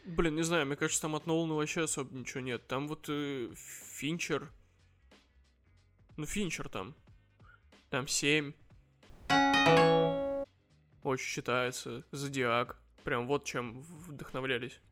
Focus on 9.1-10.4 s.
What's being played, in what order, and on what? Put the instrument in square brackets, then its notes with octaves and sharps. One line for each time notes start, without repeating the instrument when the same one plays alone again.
[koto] C#4 F#5
D#5
E3
C#5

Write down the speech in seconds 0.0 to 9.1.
Блин, не знаю, мне кажется, там от Нолана вообще особо ничего нет. Там вот э, Финчер. Ну, Финчер там. Там 7.